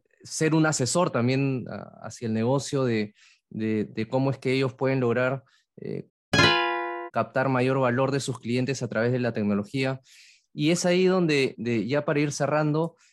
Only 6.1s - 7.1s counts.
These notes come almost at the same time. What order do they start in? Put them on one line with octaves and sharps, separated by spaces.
G#5 F4 B4